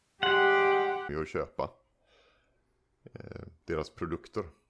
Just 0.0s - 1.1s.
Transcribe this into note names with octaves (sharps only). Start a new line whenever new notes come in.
G3 G#3 G4 F#5 C6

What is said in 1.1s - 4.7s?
ju att köpa eh, deras produkter.